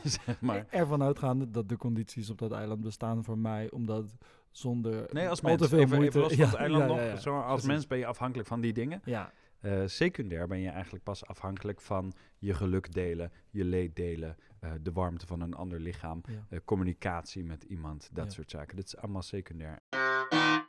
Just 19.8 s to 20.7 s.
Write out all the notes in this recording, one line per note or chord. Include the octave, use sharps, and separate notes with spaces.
C3
A#2 D#3 B3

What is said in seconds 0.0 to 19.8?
zeg maar. Ervan uitgaande dat de condities op dat eiland bestaan voor mij, omdat zonder Nee, als al mens. te veel Even, even moeite... los van het eiland nog. Zo, als Precies. mens ben je afhankelijk van die dingen. Ja, Eh, secundair ben je eigenlijk pas afhankelijk van je geluk delen, je leed delen, eh, de warmte van een ander lichaam, ja. eh, communicatie met iemand, dat Ja. soort zaken. Dit is allemaal secundair.